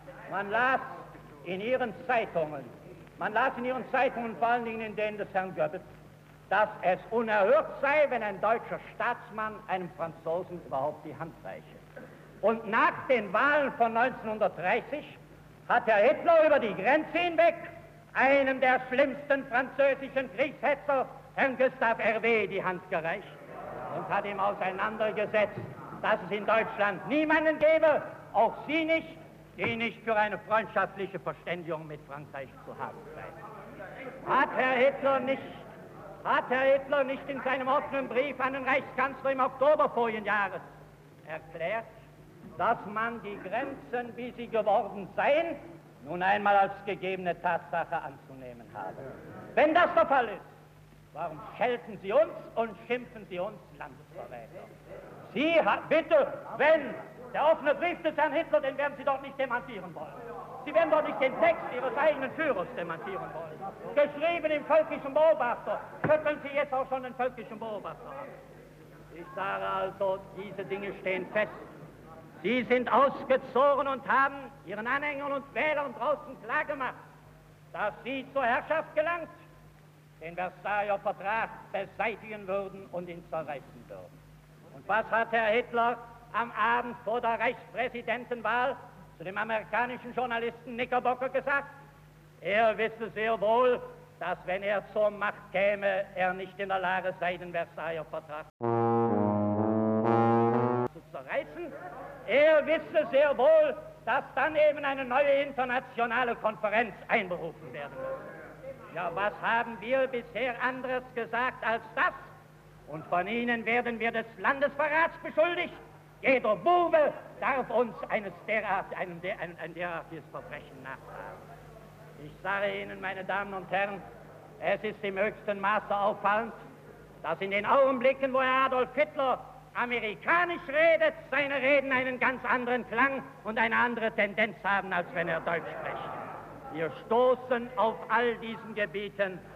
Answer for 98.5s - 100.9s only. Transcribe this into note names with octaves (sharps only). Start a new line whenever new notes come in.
A#2
G#2
A2
A#2
B2